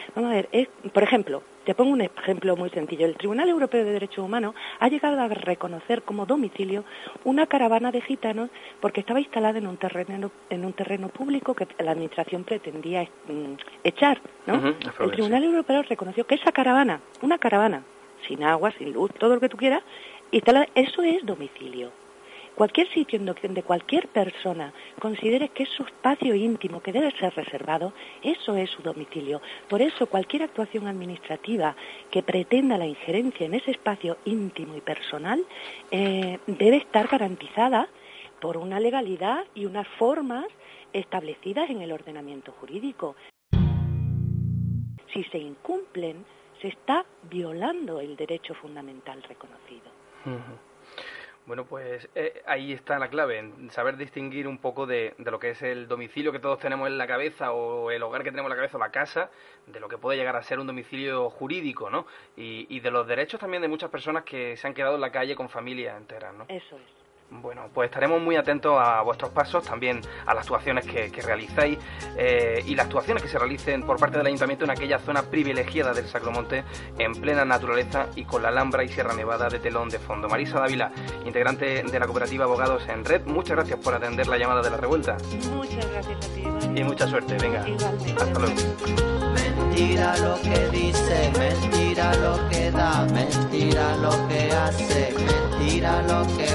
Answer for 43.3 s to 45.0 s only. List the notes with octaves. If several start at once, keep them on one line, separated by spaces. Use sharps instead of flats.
F2 A#2 D3 F3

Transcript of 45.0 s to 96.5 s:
Si se incumplen, se está violando el derecho fundamental reconocido. Bueno, pues eh, ahí está la clave, en saber distinguir un poco de, lo que es el domicilio que todos tenemos en la cabeza o el hogar que tenemos en la cabeza o la casa, de lo que puede llegar a ser un domicilio jurídico, ¿no? Y, y de los derechos también de muchas personas que se han quedado en la calle con familias enteras, ¿no? Eso es. Bueno, pues estaremos muy atentos a vuestros pasos, también a las actuaciones que, realizáis eh, y las actuaciones que se realicen por parte del Ayuntamiento en aquella zona privilegiada del Sacromonte, en plena naturaleza y con la Alhambra y Sierra Nevada de telón de fondo. Marisa Dávila, integrante de la cooperativa Abogados en Red, muchas gracias por atender la llamada de la revuelta. Muchas gracias a ti. Y mucha suerte, venga. Hasta luego. Mentira lo que dice, mentira lo que da, mentira lo que hace, mentira lo que